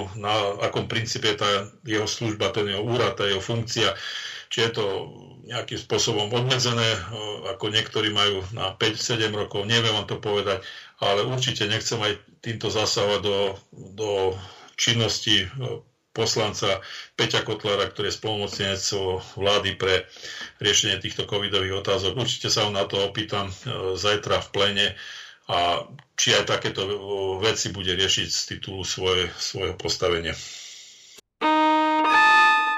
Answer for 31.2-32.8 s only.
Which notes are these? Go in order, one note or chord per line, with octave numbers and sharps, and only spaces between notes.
D#4
A5 D#6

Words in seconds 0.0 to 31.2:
na akom princípe je tá jeho služba, ten jeho úrad, tá jeho funkcia, či je to nejakým spôsobom obmedzené, ako niektorí majú na 5-7 rokov, neviem vám to povedať, ale určite nechcem aj týmto zasávať do, do činnosti poslanca Peťa Kotlára, ktorý je spolumocnenec vlády pre riešenie týchto covidových otázok. Určite sa ho na to opýtam e, zajtra v plene a či aj takéto veci bude riešiť z titulu svoje, svojho postavenia.